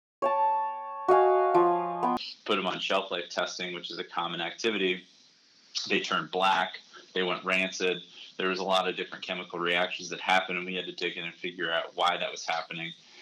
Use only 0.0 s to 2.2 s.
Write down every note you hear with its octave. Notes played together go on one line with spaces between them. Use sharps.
C#5 G5 A5
F#4 D#5 F5 G#5
F3
B3 G5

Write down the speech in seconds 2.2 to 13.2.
put them on shelf life testing, which is a common activity. They turned black, they went rancid. There was a lot of different chemical reactions that happened, and we had to dig in and figure out why that was happening,